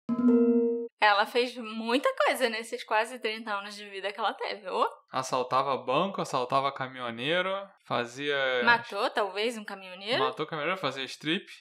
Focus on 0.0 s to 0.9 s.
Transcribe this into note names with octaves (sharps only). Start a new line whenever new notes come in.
A#3
B3
A#4